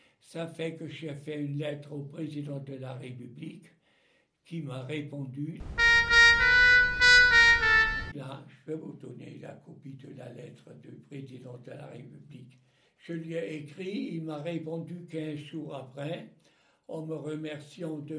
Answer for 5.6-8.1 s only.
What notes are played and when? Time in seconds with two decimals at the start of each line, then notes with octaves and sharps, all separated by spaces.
5.79 A#4
6.10 A#4
6.40 B4
7.01 B4
7.31 A#4
7.62 A4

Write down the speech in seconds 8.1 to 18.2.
là, je vais vous donner la copie de la lettre du président de la République. Je lui ai écrit, il m'a répondu 15 jours après, en me remerciant de